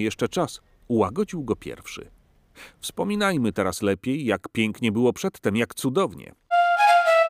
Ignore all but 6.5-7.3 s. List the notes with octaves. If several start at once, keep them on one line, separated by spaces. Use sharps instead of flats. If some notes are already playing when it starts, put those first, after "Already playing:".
Already playing: F5
G#5
F5
E5